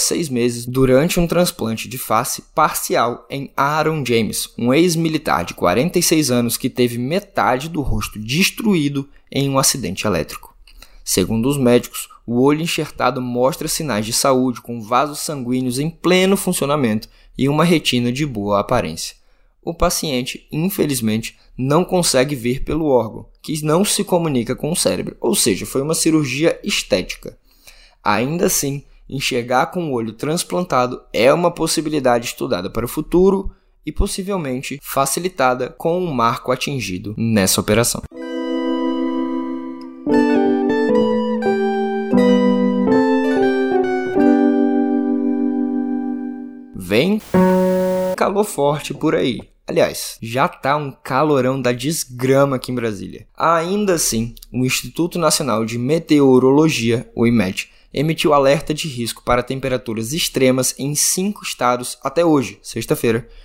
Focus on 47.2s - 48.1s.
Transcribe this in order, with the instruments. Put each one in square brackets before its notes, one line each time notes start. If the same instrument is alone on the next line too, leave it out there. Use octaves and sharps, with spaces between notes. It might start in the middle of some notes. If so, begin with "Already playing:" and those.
[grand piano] F#3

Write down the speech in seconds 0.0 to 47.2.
seis meses durante um transplante de face parcial em Aaron James, um ex-militar de 46 anos que teve metade do rosto destruído em um acidente elétrico. Segundo os médicos, o olho enxertado mostra sinais de saúde com vasos sanguíneos em pleno funcionamento e uma retina de boa aparência. O paciente, infelizmente, não consegue ver pelo órgão, que não se comunica com o cérebro, ou seja, foi uma cirurgia estética. Ainda assim, enxergar com o olho transplantado é uma possibilidade estudada para o futuro e possivelmente facilitada com o um marco atingido nessa operação. Vem